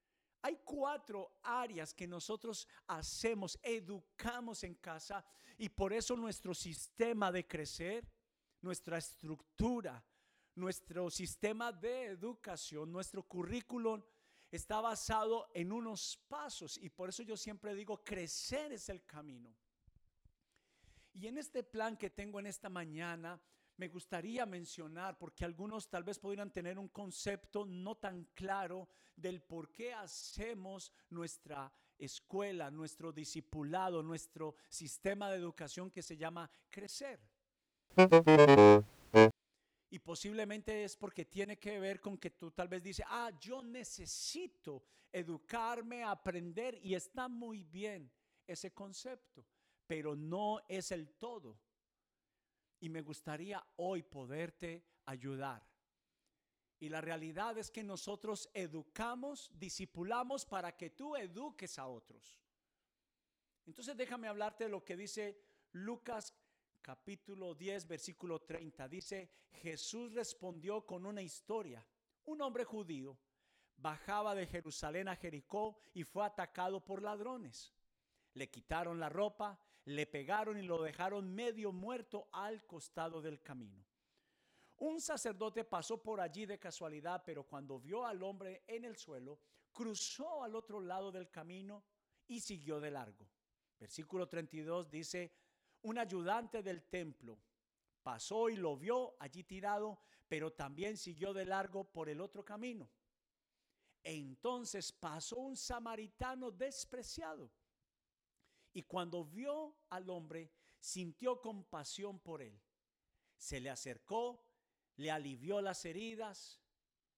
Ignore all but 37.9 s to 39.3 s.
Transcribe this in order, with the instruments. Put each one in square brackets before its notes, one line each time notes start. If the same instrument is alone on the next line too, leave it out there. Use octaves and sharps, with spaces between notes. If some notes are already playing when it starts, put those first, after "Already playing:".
[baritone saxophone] F#3
E3
D#3
D3
C#3
G#2
A2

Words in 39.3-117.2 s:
Y posiblemente es porque tiene que ver con que tú tal vez dices, ah, yo necesito educarme, aprender, y está muy bien ese concepto, pero no es el todo. y me gustaría hoy poderte ayudar. Y la realidad es que nosotros educamos, discipulamos para que tú eduques a otros. Entonces déjame hablarte de lo que dice Lucas capítulo 10, versículo 30. Dice, Jesús respondió con una historia. Un hombre judío bajaba de Jerusalén a Jericó y fue atacado por ladrones. Le quitaron la ropa, le pegaron y lo dejaron medio muerto al costado del camino. Un sacerdote pasó por allí de casualidad, pero cuando vio al hombre en el suelo, cruzó al otro lado del camino y siguió de largo. Versículo 32 dice, un ayudante del templo pasó y lo vio allí tirado, pero también siguió de largo por el otro camino. entonces pasó un samaritano despreciado y cuando vio al hombre, sintió compasión por él. Se le acercó, le alivió las heridas